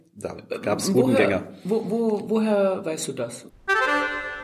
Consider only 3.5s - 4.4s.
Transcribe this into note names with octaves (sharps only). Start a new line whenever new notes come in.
G4
A4
C5
D4